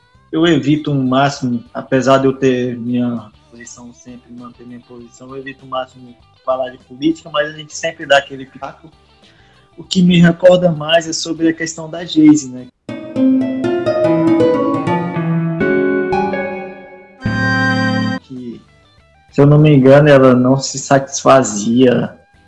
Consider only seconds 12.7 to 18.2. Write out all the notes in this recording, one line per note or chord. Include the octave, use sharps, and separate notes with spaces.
D#4
C4
E5
F4
D#5
E3
D#4
B4
C#4
D#3
F3
E3
G#3 C#4 F#4
G3 G5 G#5
C#5
A2 F#3 A3 C4 G6 A#6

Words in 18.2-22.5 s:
Que, se eu não me engano, ela não se satisfazia